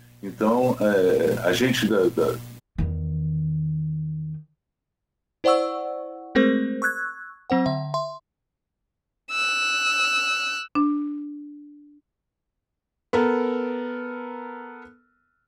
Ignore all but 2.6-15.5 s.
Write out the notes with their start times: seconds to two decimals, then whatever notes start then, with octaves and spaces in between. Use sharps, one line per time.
2.78 E2 D#3
5.44 E4 C5 D5 F#5 C#6 E6
6.35 G#3 A3 C4 G#4 A#4 C5
6.82 C#6 E6 F#6 G#6
7.50 F#3 C4 C5 F#5
7.66 D3 E5
7.94 E5 C6
9.31 E6 F#6
10.75 D4
13.13 B3 A4 A#4